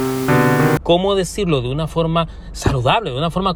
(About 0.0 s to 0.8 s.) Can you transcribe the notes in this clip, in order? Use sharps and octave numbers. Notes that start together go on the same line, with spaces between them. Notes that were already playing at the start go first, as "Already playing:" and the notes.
Already playing: C3
B2 D3
D#3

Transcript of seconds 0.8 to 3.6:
cómo decirlo de una forma saludable, de una forma